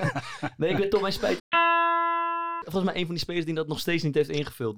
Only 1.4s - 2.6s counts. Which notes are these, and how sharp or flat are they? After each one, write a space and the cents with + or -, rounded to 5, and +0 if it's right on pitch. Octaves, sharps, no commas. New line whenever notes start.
E4 +40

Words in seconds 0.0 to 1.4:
nee, ik ben toch mijn spijt...